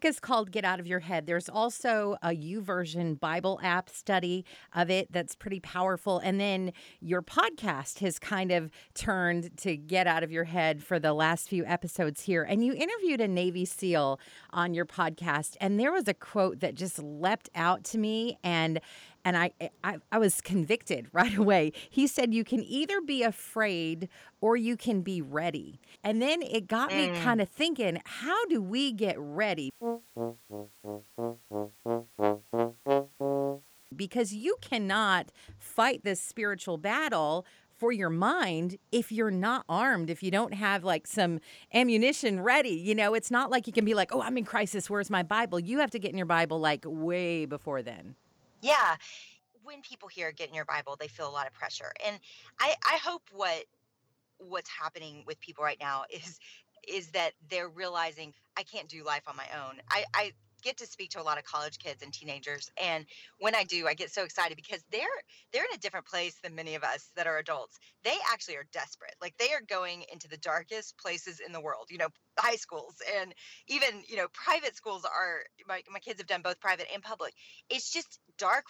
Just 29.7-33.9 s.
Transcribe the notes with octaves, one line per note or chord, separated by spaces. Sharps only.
A#3
A#2
G#2
G#2
A#2
G#2
A#2
G#2
A#2
C#3
C#3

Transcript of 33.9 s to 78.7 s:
Because you cannot fight this spiritual battle for your mind if you're not armed, if you don't have like some ammunition ready. You know, it's not like you can be like, oh, I'm in crisis. Where's my Bible? You have to get in your Bible like way before then. Yeah. When people hear get in your Bible, they feel a lot of pressure. And I, I hope what what's happening with people right now is is that they're realizing I can't do life on my own. I, I get to speak to a lot of college kids and teenagers and when i do i get so excited because they're they're in a different place than many of us that are adults. They actually are desperate. Like they are going into the darkest places in the world you know high schools and even you know private schools are my, my kids have done both private and public. It's just dark